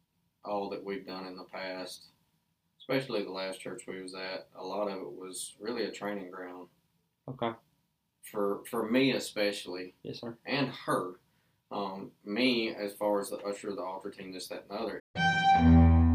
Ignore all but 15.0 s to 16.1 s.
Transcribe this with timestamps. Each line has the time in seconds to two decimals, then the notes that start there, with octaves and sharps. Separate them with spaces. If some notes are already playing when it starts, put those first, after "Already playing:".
15.17 G5
15.60 E2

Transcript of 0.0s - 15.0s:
all that we've done in the past, especially the last church we was at, a lot of it was really a training ground okay. for for me especially Yes, sir. and her. Um, me as far as the usher, the altar team, this, that, and the other,